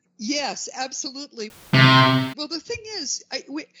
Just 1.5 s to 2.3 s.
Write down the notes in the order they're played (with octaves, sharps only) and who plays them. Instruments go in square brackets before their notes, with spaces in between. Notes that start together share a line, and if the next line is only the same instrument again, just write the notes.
[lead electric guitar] C3